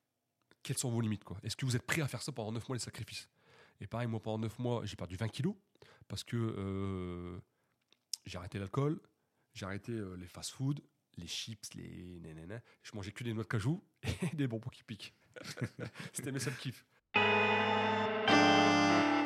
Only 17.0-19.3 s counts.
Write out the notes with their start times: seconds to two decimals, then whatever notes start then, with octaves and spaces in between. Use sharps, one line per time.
17.16 G#2 G#3 A3 G#4 B4 A5
18.28 G#2 F3 D4 G5
18.90 D3 E4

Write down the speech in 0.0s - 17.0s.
Quelles sont vos limites Est-ce que vous êtes prêt à faire ça pendant 9 mois, les sacrifices? Et pareil, moi, pendant 9 mois, j'ai perdu 20 kilos parce que euh, j'ai arrêté l'alcool, j'ai arrêté euh, les fast-food, les chips, les nanana. Je mangeais que des noix de cajou et des bonbons qui piquent. C'était mes seuls kiffs.